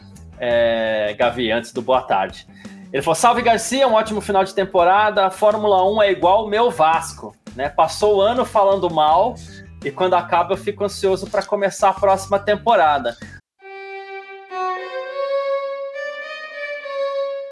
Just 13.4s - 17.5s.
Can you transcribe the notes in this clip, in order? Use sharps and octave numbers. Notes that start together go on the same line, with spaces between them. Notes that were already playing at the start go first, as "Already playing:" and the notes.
G4
F#4
C5
C#5
D5
D#5
D5
C#5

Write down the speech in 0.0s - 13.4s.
é, Gavi, antes do boa tarde. Ele falou: Salve Garcia, um ótimo final de temporada. A Fórmula 1 é igual o meu Vasco. Né? Passou o ano falando mal e quando acaba eu fico ansioso para começar a próxima temporada.